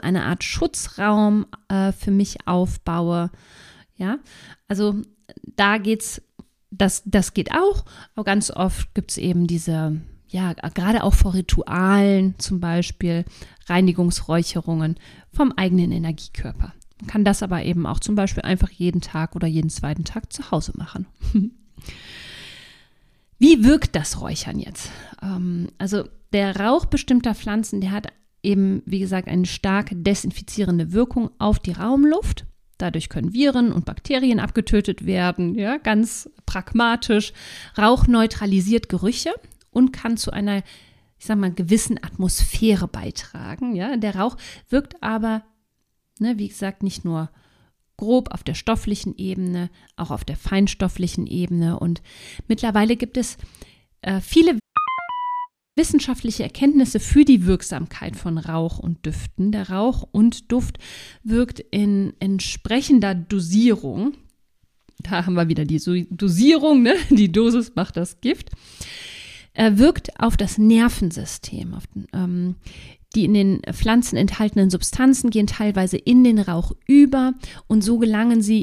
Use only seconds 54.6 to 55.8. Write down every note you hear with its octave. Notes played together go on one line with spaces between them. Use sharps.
D#6
C6
F5
B5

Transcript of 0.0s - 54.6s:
eine Art Schutzraum äh, für mich aufbaue. Ja, also da geht's, das, das geht auch, aber ganz oft gibt es eben diese, ja, gerade auch vor Ritualen zum Beispiel, Reinigungsräucherungen vom eigenen Energiekörper. Man kann das aber eben auch zum Beispiel einfach jeden Tag oder jeden zweiten Tag zu Hause machen. Wie wirkt das Räuchern jetzt? Ähm, also der Rauch bestimmter Pflanzen, der hat eben, wie gesagt, eine stark desinfizierende Wirkung auf die Raumluft. Dadurch können Viren und Bakterien abgetötet werden, ja, ganz pragmatisch. Rauch neutralisiert Gerüche und kann zu einer, ich sag mal, gewissen Atmosphäre beitragen. Ja, der Rauch wirkt aber, ne, wie gesagt, nicht nur grob auf der stofflichen Ebene, auch auf der feinstofflichen Ebene. Und mittlerweile gibt es äh, viele